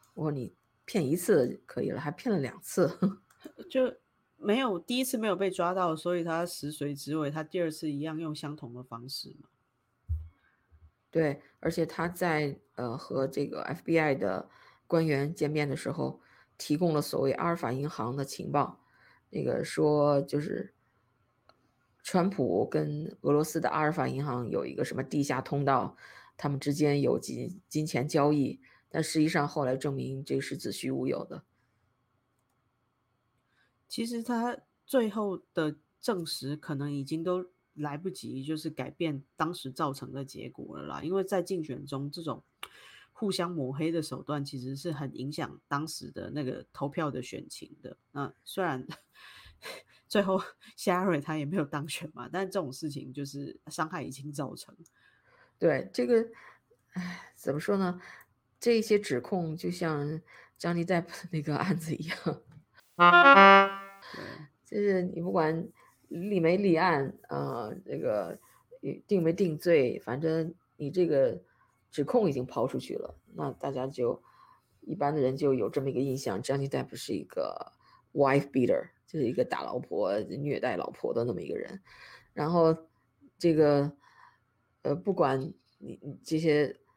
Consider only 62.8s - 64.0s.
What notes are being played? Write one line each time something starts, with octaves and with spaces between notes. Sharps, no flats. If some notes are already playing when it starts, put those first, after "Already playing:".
F3
F4
C#4
G3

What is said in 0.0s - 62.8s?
我说你骗一次可以了，还骗了两次，就没有第一次没有被抓到，所以他食髓知味，他第二次一样用相同的方式嘛。对，而且他在呃和这个 FBI 的 官员见面的时候，提供了所谓阿尔法银行的情报，那个说就是川普跟俄罗斯的阿尔法银行有一个什么地下通道，他们之间有金金钱交易，但实际上后来证明这是子虚乌有的。其实他最后的证实可能已经都。来不及，就是改变当时造成的结果了啦。因为在竞选中，这种互相抹黑的手段，其实是很影响当时的那个投票的选情的。那虽然最后希拉瑞他也没有当选嘛，但这种事情就是伤害已经造成。对这个，唉，怎么说呢？这些指控就像张尼戴普那个案子一样，